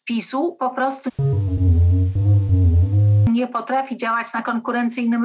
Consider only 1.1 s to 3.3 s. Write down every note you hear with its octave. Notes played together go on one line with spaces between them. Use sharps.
C#3
G2
F#2
F#2
E2
F2
F#2
G2
G#2
G2
F#2
E2
F2
G2
G#2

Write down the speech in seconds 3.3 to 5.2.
nie potrafi działać na konkurencyjnym